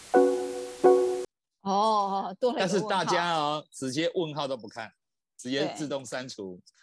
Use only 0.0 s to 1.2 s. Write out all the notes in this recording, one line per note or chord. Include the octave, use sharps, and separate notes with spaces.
C#4 F#4 B4 F#5
C#4 F#4 B4 F#5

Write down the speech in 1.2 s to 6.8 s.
哦，多了。但是大家哦，直接问号都不看，直接自动删除。